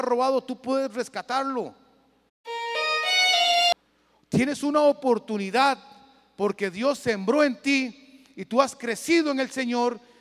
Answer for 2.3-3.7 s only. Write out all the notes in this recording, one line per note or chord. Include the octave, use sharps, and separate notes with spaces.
A#4
D#5
F#5
F5